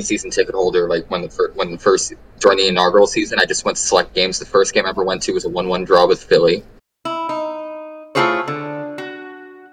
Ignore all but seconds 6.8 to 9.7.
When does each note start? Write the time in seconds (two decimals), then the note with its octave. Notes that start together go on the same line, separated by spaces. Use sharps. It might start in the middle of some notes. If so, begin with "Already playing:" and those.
7.05 E4
7.29 D#4
8.15 A3 E4 F4 G#4 C5 C#5
8.48 D3
8.98 F#4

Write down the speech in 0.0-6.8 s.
a season ticket holder like when the fir- when the first during the inaugural season I just went to select games. The first game I ever went to was a one one draw with Philly.